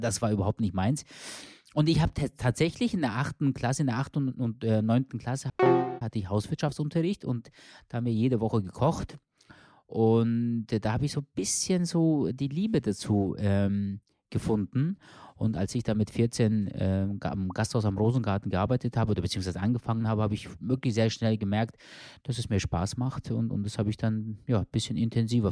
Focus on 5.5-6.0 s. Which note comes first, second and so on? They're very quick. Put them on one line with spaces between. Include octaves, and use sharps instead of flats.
F#4 C3 F3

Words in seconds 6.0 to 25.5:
hatte ich Hauswirtschaftsunterricht und da haben wir jede Woche gekocht. Und äh, da habe ich so ein bisschen so die Liebe dazu ähm, gefunden. Und als ich da mit 14 ähm, am Gasthaus am Rosengarten gearbeitet habe oder beziehungsweise angefangen habe, habe ich wirklich sehr schnell gemerkt, dass es mir Spaß macht und, und das habe ich dann ja ein bisschen intensiver